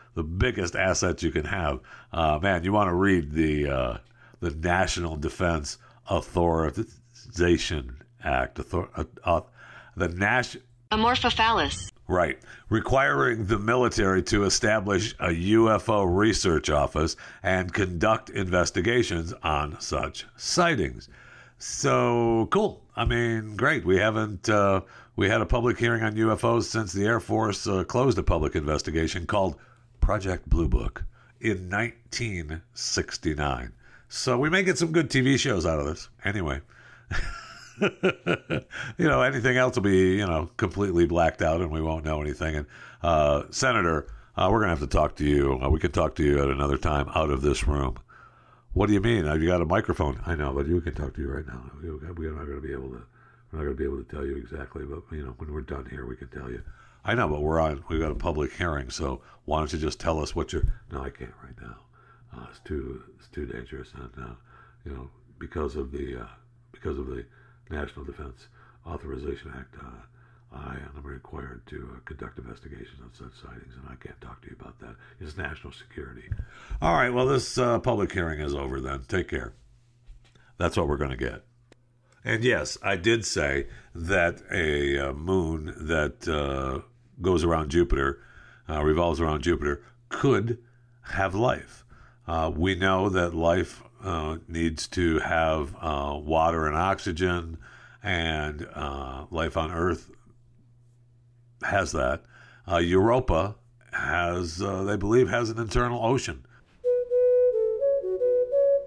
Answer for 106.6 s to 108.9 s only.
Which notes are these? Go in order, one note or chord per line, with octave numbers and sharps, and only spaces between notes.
B4
B4
A4
C#5
F#4
B4
C#5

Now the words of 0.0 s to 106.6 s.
the biggest asset you can have. Uh, man, you want to read the uh, the National Defense Authorization Act, author, uh, the National. Amorphophallus. Right. Requiring the military to establish a UFO research office and conduct investigations on such sightings. So cool. I mean, great. We haven't, uh, we had a public hearing on UFOs since the Air Force uh, closed a public investigation called Project Blue Book in 1969. So we may get some good TV shows out of this. Anyway. you know, anything else will be, you know, completely blacked out and we won't know anything. And, uh, Senator, uh, we're going to have to talk to you. Uh, we can talk to you at another time out of this room. What do you mean? Have you got a microphone? I know, but you can talk to you right now. We're not going to be able to, we're not going to be able to tell you exactly, but, you know, when we're done here, we can tell you. I know, but we're on, we've got a public hearing, so why don't you just tell us what you're, no, I can't right now. Uh, it's too, it's too dangerous. And, uh, you know, because of the, uh, because of the, National Defense Authorization Act, uh, I am required to uh, conduct investigations on such sightings, and I can't talk to you about that. It's national security. All right, well, this uh, public hearing is over then. Take care. That's what we're going to get. And yes, I did say that a moon that goes around Jupiter, uh, revolves around Jupiter, could have life. we know that life uh, needs to have uh, water and oxygen, and uh, life on Earth has that. Uh, Europa has, uh, they believe, has an internal ocean,